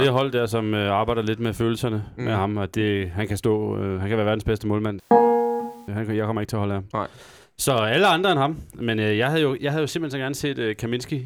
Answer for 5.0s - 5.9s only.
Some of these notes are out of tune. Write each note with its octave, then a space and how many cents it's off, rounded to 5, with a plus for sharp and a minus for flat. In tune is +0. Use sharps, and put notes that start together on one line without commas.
A#3 +25 G#5 +0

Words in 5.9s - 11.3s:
Han, jeg kommer ikke til at holde af. Nej. Så alle andre end ham. Men øh, jeg, havde jo, jeg havde jo simpelthen så gerne set øh, Kaminski.